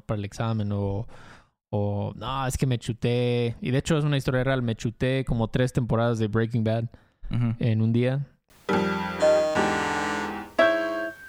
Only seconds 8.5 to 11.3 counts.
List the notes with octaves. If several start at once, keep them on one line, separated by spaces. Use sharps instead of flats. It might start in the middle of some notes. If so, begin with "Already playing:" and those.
F2 G3 D#4 A#4
D#3 C#4 D#5
E2 G#2 D3 G4
G#2 E4 C#5 E5 G6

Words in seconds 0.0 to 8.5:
Para el examen o... O, no, es que me chuté. Y de hecho es una historia real. Me chuté como tres temporadas de Breaking Bad en un día.